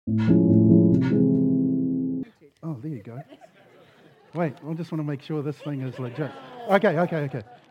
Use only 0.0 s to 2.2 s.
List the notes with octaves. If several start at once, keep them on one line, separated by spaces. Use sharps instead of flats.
A2
F3 G#3 C#4 E4
A2
F3 G#3 C#4 E4
C3
E3 G#3 C4 E4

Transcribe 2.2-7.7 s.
Oh, there you go. Wait, I just want to make sure this thing is legit. Okay, okay, okay.